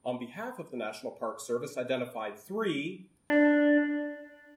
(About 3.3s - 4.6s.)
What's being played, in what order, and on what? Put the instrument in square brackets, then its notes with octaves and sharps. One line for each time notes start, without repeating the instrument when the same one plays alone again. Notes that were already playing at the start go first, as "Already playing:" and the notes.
Already playing: [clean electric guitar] D4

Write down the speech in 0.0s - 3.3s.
on behalf of the National Park Service identified three,